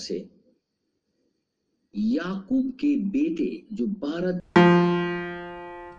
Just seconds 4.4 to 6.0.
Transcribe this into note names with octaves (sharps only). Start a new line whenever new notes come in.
F3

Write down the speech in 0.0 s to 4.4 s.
से, याकूब के बेटे जो बारह